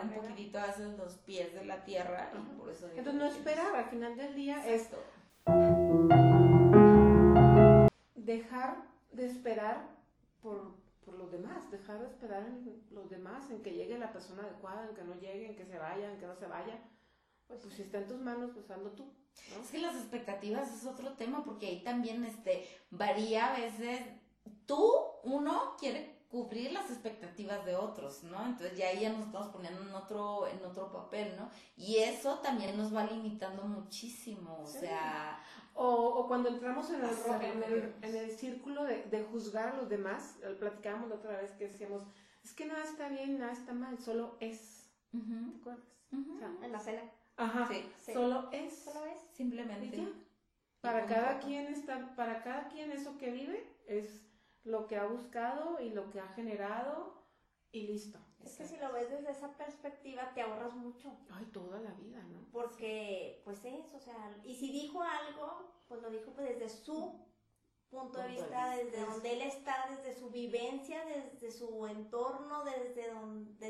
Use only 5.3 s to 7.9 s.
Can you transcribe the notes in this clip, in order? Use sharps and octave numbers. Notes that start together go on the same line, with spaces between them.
F2 E5
F2
E3
C3 F5
F2
F2
G#3
D2
F3
C3 F5
G#3 E5